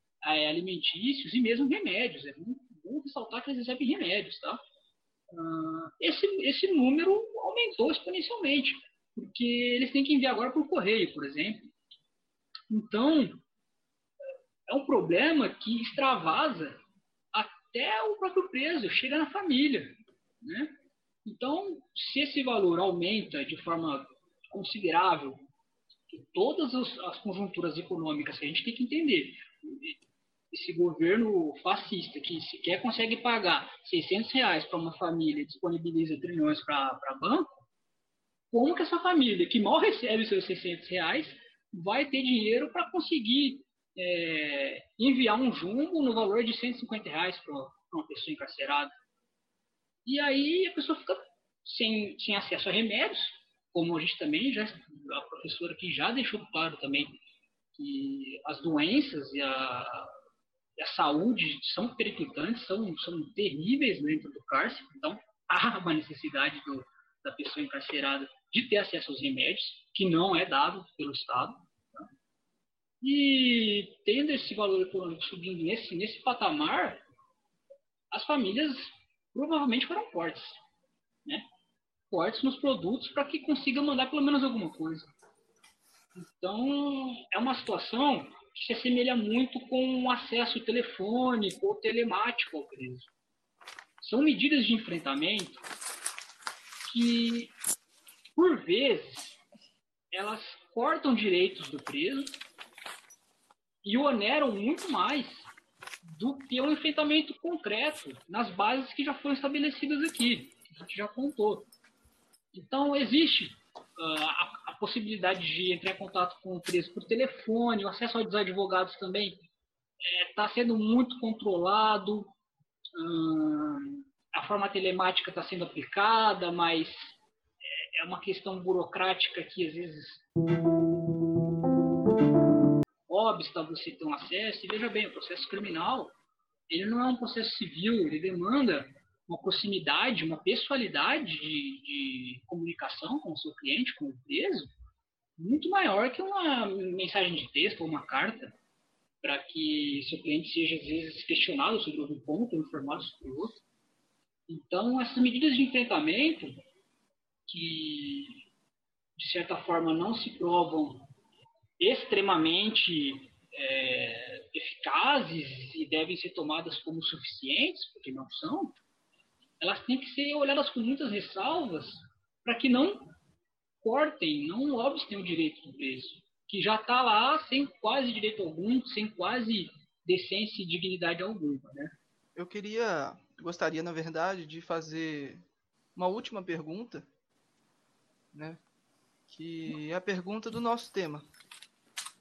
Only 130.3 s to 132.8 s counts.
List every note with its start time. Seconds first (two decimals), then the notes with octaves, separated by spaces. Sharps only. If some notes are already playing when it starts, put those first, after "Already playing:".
130.36 E3
130.50 E3
130.65 E4
130.79 E4
130.92 E4
131.07 E3
131.21 E4
131.35 E3
131.48 E4
131.63 C4
131.77 E4
131.91 E4
132.06 A3
132.21 D3
132.34 E4
132.49 D3
132.62 D3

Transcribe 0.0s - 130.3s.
é, alimentícios e mesmo remédios. É muito bom ressaltar que eles recebem remédios, tá? Uh, esse, esse número aumentou exponencialmente, porque eles têm que enviar agora por correio, por exemplo. Então, é um problema que extravasa até o próprio preso, chega na família, né? Então, se esse valor aumenta de forma considerável, todas as conjunturas econômicas que a gente tem que entender, esse governo fascista que sequer consegue pagar 600 reais para uma família e disponibiliza trilhões para banco, como que essa família, que mal recebe seus 600 reais, vai ter dinheiro para conseguir é, enviar um jumbo no valor de 150 reais para uma pessoa encarcerada? E aí a pessoa fica sem, sem acesso a remédios, como a gente também já, a professora aqui já deixou claro também, que as doenças e a, e a saúde são periclitantes, são, são terríveis dentro do cárcere, então há uma necessidade do, da pessoa encarcerada de ter acesso aos remédios, que não é dado pelo Estado. E tendo esse valor econômico subindo nesse, nesse patamar, as famílias provavelmente foram cortes. Né? Cortes nos produtos para que consiga mandar pelo menos alguma coisa. Então, é uma situação que se assemelha muito com o acesso telefônico ou telemático ao preso. São medidas de enfrentamento que, por vezes, elas cortam direitos do preso e oneram muito mais do que um enfrentamento concreto nas bases que já foram estabelecidas aqui, que a gente já contou. Então, existe uh, a, a, possibilidade de entrar em contato com o preso por telefone, o acesso aos advogados também está é, sendo muito controlado, uh, a forma telemática está sendo aplicada, mas é, é uma questão burocrática que às vezes